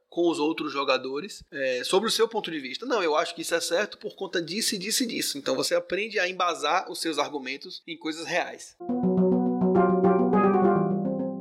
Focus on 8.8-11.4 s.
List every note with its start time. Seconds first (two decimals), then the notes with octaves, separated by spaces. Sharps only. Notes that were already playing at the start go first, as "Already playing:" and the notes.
Already playing: F4
8.89 B3
9.03 F#3
9.17 F#3
9.32 B3
9.46 B3
9.61 F#3
9.75 F#3 F4 G4
9.90 F#3
10.04 F#3 F4 G4
10.19 B3
10.33 G3 G#4
10.43 G3 G4
10.54 F#4
10.62 G3 F4 G4
10.75 E3
10.90 G3
11.05 C4
11.19 C4